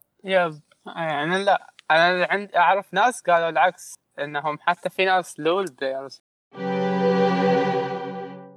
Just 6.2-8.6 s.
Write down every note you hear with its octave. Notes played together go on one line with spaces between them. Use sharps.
C#3 F#3 G4 B4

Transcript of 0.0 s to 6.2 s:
yep يعني لا أنا عند أعرف ناس قالوا العكس إنهم حتى في ناس LoL players